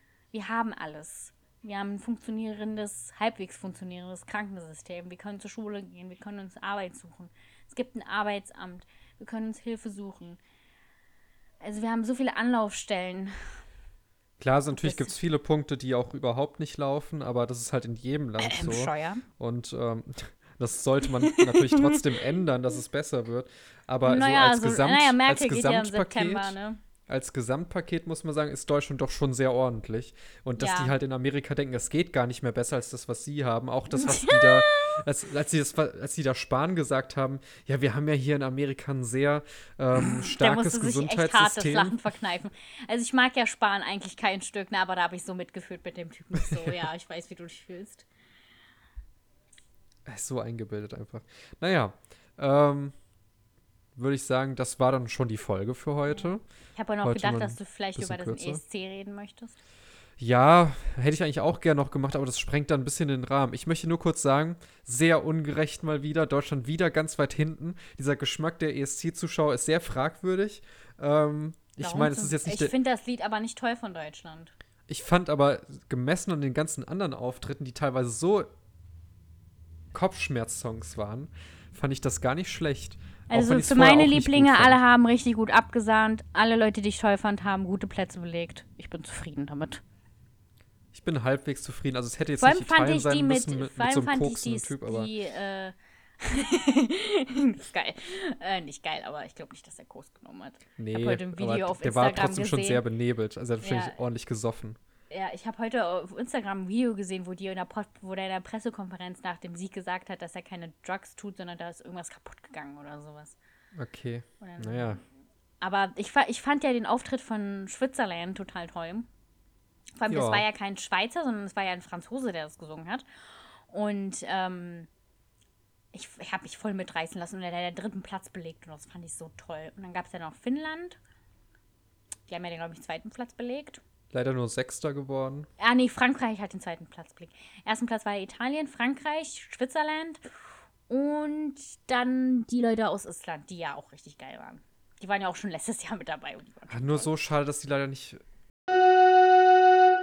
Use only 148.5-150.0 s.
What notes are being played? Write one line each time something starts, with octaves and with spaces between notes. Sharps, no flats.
F#4